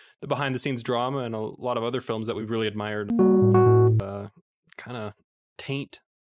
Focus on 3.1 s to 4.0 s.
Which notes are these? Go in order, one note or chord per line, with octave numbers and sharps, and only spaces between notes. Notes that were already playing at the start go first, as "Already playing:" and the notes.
Already playing: A#3
G3 F#4
A2
F#4
A2